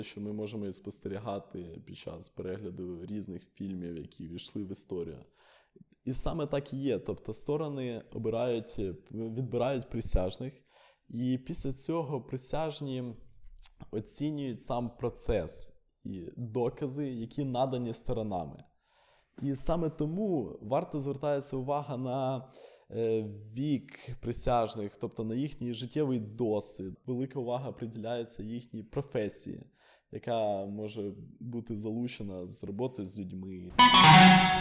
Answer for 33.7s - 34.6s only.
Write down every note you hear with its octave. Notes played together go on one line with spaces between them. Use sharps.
B3
F#3
D#3
F#3